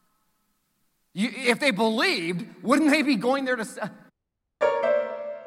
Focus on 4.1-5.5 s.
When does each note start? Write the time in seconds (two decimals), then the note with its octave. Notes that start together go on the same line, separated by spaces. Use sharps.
4.61 A#4 C#5 D5
4.83 D2 D4 C5 D5 E5